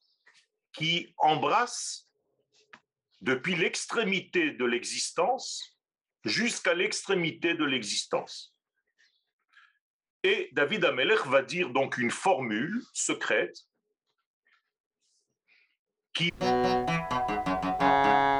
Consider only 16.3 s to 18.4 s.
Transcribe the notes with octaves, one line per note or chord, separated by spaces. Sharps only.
B2 F#3
F#3
E3
B2
G#2
F#2
F#2
F#2 C#3
G#2